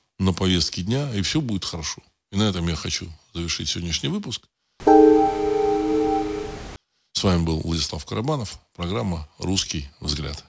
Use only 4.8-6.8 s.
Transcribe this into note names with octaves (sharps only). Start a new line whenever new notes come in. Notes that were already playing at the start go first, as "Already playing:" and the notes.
D#4 G#4 A4 G5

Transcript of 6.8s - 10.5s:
С вами был Владислав Карабанов, программа «Русский взгляд».